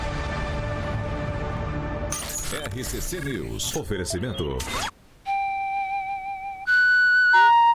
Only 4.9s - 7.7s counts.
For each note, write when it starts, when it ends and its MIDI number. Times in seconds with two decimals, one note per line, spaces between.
5.26 6.64 79
6.66 7.47 90
7.33 7.71 82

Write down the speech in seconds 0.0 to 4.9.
RCC News. Oferecimento.